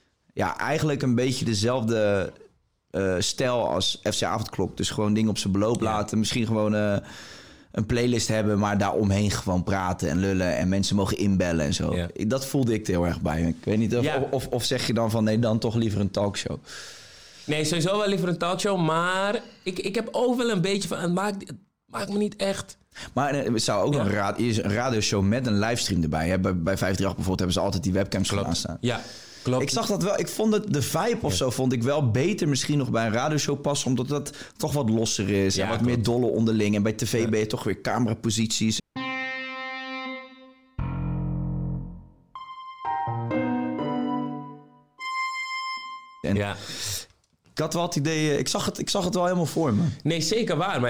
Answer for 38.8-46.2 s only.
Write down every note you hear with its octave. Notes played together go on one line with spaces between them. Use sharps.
C4
F1
C6
G5 A#5
A#2
B3 D#4 C5
D3 B3 B5
C6